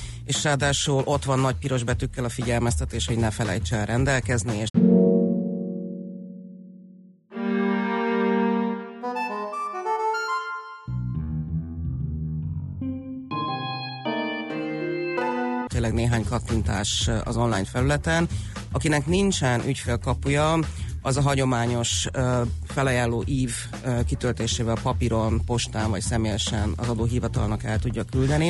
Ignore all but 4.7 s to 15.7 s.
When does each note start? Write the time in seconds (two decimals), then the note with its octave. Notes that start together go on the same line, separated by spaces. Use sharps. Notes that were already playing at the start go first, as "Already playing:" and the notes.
4.74 E3 F#3 A3 A#3
7.34 G3 A#3
9.03 B3
9.15 A5
9.29 G#3
9.53 D6
9.73 F#4
9.85 A4
9.98 A4
10.14 F6
10.28 C6
10.88 B1
11.15 D#2
11.48 E2
11.85 C2
12.00 D#2
12.42 F#1
12.81 C4
13.31 A2 D3 D#3 G#5 C6
13.48 C3 G5
14.05 A3 A#3 D#4 D5
14.50 D#3 C5
14.81 F4
15.17 B3 B4 F#5 A5